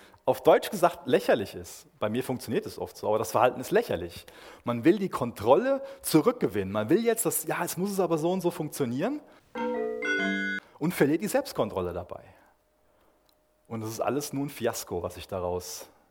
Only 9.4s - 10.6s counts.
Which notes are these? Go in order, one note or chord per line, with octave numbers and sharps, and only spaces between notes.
A#3 D4 B4 A#5
A4 F5
D4 G4 F#6 C7
G3 D4 F#6 G#6 G7